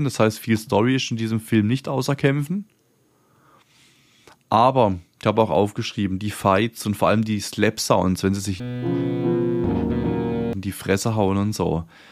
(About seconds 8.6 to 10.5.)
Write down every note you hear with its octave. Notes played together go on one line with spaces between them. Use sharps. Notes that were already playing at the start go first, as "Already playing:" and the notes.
Already playing: B2
C#3 F3 B3 F4
C#3 F3 B3 F4
D#2 G#2 C#3 F#3 A#3
B2
D#2 A#2 C#3 F#3 A#3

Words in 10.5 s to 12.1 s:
in die Fresse hauen und so,